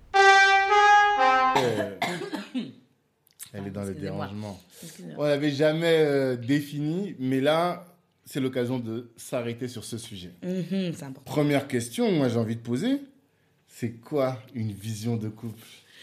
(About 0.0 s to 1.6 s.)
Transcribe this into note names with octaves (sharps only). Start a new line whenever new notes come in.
G4
G#4
C4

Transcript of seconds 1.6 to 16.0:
euh, Elle est dans le dérangement. On l'avait jamais euh, défini, mais là, c'est l'occasion de s'arrêter sur ce sujet. Mhm, c'est important. Première question, moi j'ai envie de poser, c'est quoi une vision de couple?